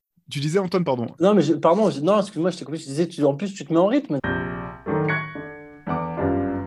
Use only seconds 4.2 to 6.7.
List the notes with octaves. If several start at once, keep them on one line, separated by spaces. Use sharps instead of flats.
A#1 C3 G6 A#6
A2 D3 D#3 F#3 A3
C#6 F#6 G#6 A#6 C#7
D3
E2 D3 F#5 D6
G1 F#2 G3 D4 F4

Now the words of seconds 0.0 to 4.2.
Tu disais, Antoine, pardon. Non, mais pardon, non, excuse-moi, je t'ai coupé. Je disais, tu, en plus, tu te mets en rythme.